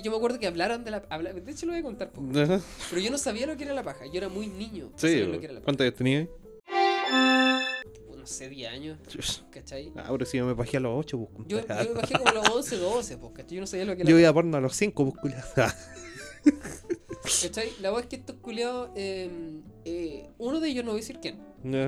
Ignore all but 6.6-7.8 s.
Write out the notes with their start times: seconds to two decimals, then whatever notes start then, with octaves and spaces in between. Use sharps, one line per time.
6.70 F4 G4
7.08 C4 E6 A6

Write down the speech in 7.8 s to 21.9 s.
No sé, 10 años. ¿Cachai? Ahora sí me bajé a los 8, pues. Yo, yo me bajé como a los 11, 12, pues, ¿cachai? Yo no sabía lo que era Yo iba a porno a los 5, pues. ¿Cachai? La verdad es que estos culiados, eh, eh, uno de ellos no voy a decir quién, Ya.